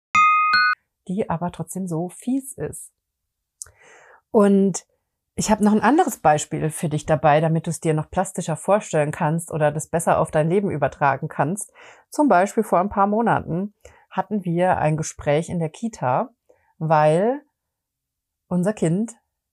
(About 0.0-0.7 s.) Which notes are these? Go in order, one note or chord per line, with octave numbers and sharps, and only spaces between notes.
D#6 C7 D#7
F#6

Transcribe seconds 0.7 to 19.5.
die aber trotzdem so fies ist. Und ich habe noch ein anderes Beispiel für dich dabei, damit du es dir noch plastischer vorstellen kannst oder das besser auf dein Leben übertragen kannst. Zum Beispiel vor ein paar Monaten hatten wir ein Gespräch in der Kita, weil unser Kind